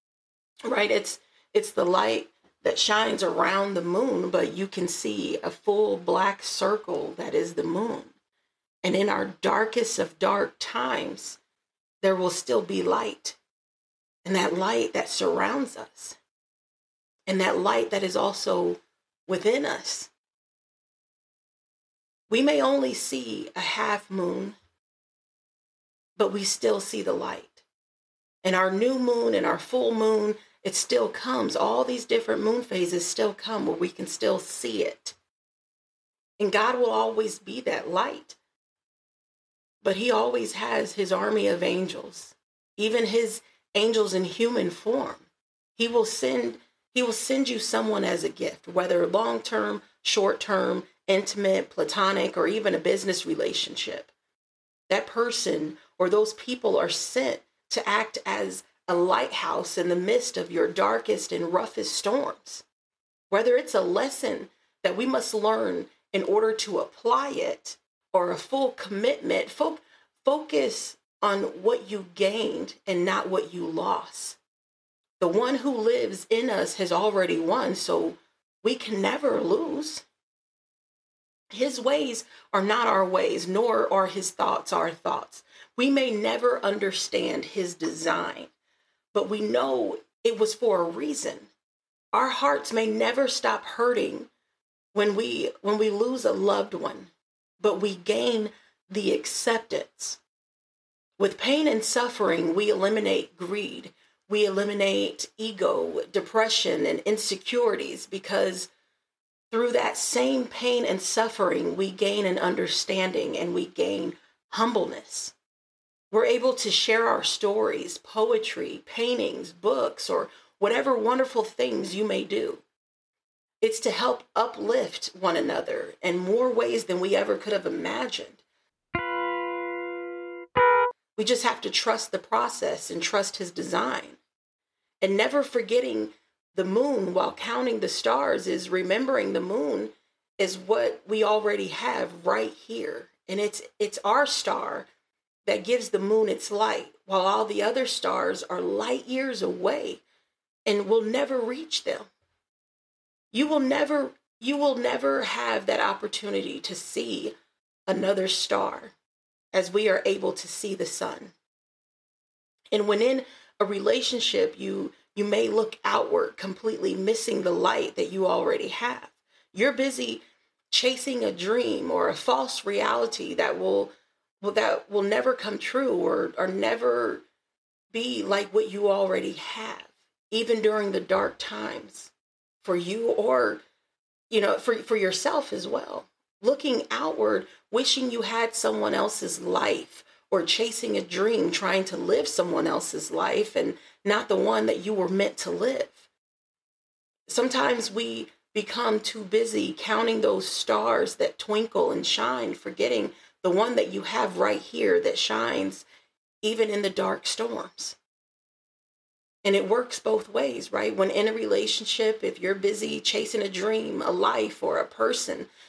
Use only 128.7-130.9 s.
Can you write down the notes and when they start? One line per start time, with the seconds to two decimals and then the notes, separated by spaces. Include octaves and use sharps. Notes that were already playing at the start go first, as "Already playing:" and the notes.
128.95 F4 B4
130.57 G#4 A#4 B4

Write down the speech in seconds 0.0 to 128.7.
Right? It's it's the light that shines around the moon, but you can see a full black circle that is the moon. And in our darkest of dark times, there will still be light. And that light that surrounds us. And that light that is also within us. We may only see a half moon, but we still see the light. And our new moon and our full moon, it still comes. All these different moon phases still come where we can still see it. And God will always be that light but he always has his army of angels, even his angels in human form. He will send he will send you someone as a gift, whether long term, short term, intimate, platonic, or even a business relationship. That person or those people are sent to act as a lighthouse in the midst of your darkest and roughest storms. Whether it's a lesson that we must learn in order to apply it or a full commitment. Fo- focus on what you gained and not what you lost. The one who lives in us has already won, so we can never lose. His ways are not our ways, nor are his thoughts our thoughts. We may never understand his design, but we know it was for a reason. Our hearts may never stop hurting when we when we lose a loved one but we gain the acceptance. With pain and suffering, we eliminate greed, we eliminate ego, depression, and insecurities because through that same pain and suffering, we gain an understanding and we gain humbleness. We're able to share our stories, poetry, paintings, books, or whatever wonderful things you may do. It's to help uplift one another in more ways than we ever could have imagined.